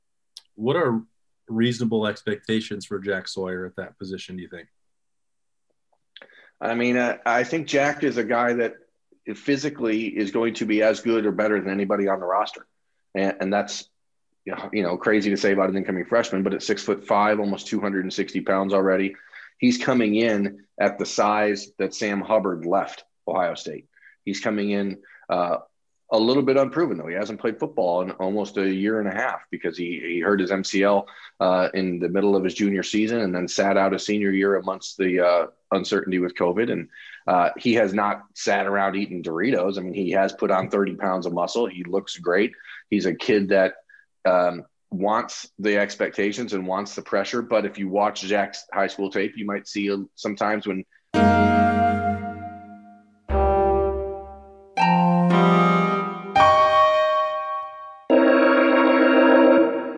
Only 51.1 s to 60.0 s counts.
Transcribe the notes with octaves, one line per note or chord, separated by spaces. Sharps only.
F#2 G#3 A#3 D#4 F5
C#2 G3
F3 G5 A5 A#5
G3 B3 F4 G#4 D#5
D#5 G5 C#6
C4 D#4 E4 A#4 C#5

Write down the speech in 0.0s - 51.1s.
What are reasonable expectations for Jack Sawyer at that position, do you think? I mean, uh, I think Jack is a guy that physically is going to be as good or better than anybody on the roster. And, and that's you know, crazy to say about an incoming freshman, but at six foot five, almost 260 pounds already, he's coming in at the size that Sam Hubbard left Ohio State. He's coming in uh, a little bit unproven though. He hasn't played football in almost a year and a half because he, he hurt his MCL uh, in the middle of his junior season and then sat out a senior year amongst the uh, uncertainty with COVID. And uh, he has not sat around eating Doritos. I mean, he has put on 30 pounds of muscle. He looks great. He's a kid that um, wants the expectations and wants the pressure. But if you watch Jack's high school tape, you might see sometimes when